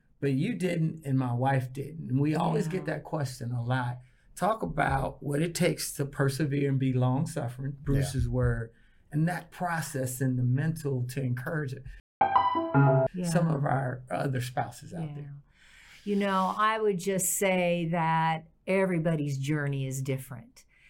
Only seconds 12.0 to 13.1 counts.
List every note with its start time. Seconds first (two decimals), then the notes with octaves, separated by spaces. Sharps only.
12.21 G5
12.36 B5
12.55 E4
12.74 C#3
12.86 C3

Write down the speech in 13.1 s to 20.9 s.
Some of our other spouses out Yeah. there. You know, I would just say that everybody's journey is different.